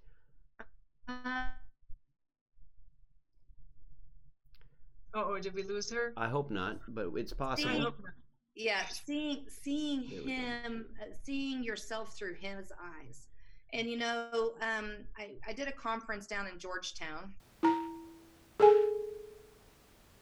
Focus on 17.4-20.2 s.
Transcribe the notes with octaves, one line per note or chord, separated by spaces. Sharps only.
E4 A#5
G#4 A4 G#5